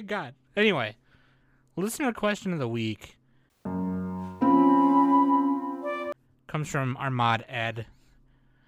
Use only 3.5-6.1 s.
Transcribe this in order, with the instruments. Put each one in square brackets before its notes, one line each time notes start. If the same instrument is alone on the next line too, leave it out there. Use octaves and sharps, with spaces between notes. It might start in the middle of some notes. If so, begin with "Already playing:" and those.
[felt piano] F#2
[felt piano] F3 C4 F4 [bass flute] C#4 [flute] B5
[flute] D5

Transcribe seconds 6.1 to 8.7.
comes from our mod Ed,